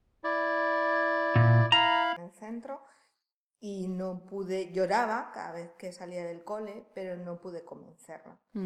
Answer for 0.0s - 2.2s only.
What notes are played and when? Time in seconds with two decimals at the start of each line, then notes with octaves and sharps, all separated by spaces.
0.24 E4 D5
1.36 A#2
1.72 E4 F5 A#5 B5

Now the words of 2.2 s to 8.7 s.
el centro y no pude, lloraba cada vez que salía del cole, pero no pude convencerla.